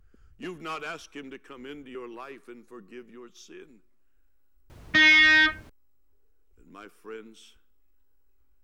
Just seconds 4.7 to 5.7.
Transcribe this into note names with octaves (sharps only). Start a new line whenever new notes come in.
D#4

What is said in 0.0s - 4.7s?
You've not asked Him to come into your life and forgive your sin.